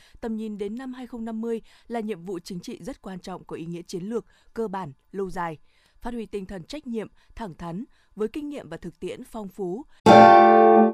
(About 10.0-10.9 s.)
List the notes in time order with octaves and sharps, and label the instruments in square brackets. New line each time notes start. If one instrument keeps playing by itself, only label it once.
[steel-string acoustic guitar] A3 F4 G4 D5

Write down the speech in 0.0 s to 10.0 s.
tầm nhìn đến năm 2050 là nhiệm vụ chính trị rất quan trọng có ý nghĩa chiến lược, cơ bản, lâu dài phát huy tinh thần trách nhiệm, thẳng thắn, với kinh nghiệm và thực tiễn phong phú,